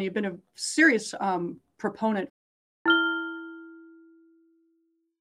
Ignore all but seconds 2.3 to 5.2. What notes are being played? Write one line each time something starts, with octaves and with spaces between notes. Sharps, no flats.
E4 F6 G7